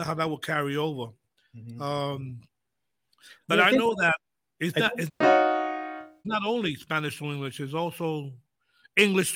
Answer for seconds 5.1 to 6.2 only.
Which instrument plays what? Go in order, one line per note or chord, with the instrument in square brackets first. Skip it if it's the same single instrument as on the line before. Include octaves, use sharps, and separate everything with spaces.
[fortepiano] D#4 F4 F#4 C#5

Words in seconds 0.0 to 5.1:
how that will carry over. Mm-hmm. Um, but I, I know that it's not it's